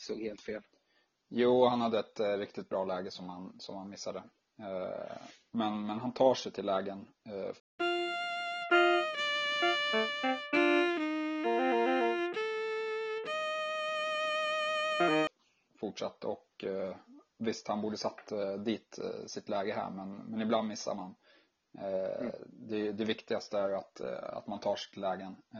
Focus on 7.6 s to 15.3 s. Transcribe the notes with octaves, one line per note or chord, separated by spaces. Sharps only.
F4 F5
F4 D#5
D5
F4
A3
C4
D4 F4
D#4
A#3 F4
C4
A#3
C4
A#3
A4
D#5
F3
D#3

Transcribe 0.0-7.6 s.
såg helt fel? Jo, han hade ett riktigt bra läge som han, som han missade. Men, men han tar sig till lägen